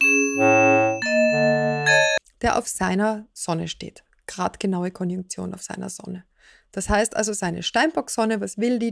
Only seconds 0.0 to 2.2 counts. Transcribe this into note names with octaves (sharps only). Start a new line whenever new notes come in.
C#4 G#4 E7
A2
A#3 D#5 A6
D3
C#5 D#5 A5 G#6 A6 D#7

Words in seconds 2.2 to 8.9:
der auf seiner Sonne steht. Gradgenaue Konjunktion auf seiner Sonne. Das heißt also, seine Steinbock-Sonne, was will die?